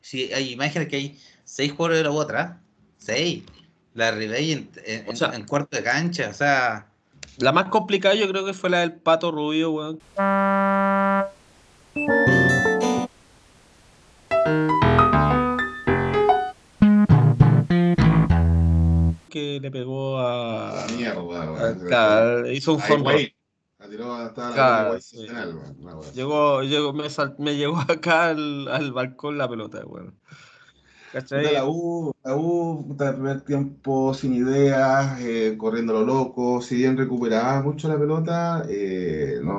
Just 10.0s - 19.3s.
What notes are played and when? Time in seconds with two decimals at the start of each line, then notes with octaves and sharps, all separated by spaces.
10.18 G3
11.96 D4 E7
12.08 A#3 C#4 A#4 A6
12.27 F#2 C3 F3 F#3 C4
12.49 E5
12.65 A4
12.81 A#3 B3 D4
14.31 E5
14.45 D#3
14.69 B5
14.82 E1
14.99 D#6
15.13 D2
15.30 B3
15.59 A6
15.87 F1
16.14 G#4
16.29 F#5
16.82 G#3
17.09 A#2 D3 D#3
17.40 A#2 D3 E3 G3
17.70 F3
17.98 A1 A#2 D#3 E3
18.29 E2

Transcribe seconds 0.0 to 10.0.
Si hay imágenes que hay seis jugadores de la U atrás. Seis. La Ribey en, en, cuarto de cancha, o sea. La más complicada yo creo que fue la del Pato Rubio, weón,